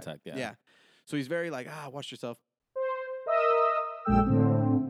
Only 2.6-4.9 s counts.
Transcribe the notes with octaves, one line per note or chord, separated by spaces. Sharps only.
C5
A#4 D#5 E5 D#6 E6
A#1 F#2 G#3 A4 G5 E6
A2 D3 C4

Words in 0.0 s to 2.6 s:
contact, yeah. Yeah. So, he's very like, Ah, wash yourself.